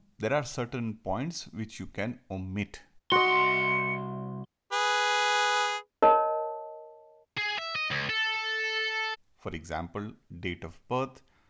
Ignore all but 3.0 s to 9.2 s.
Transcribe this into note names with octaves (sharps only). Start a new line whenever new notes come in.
C2 F#4 D#5 C6 C#7
G#4 B4
A#4 C#5 D#5 A5
G#4
E5
D#5
C#2
A4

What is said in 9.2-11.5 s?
For example, date of birth,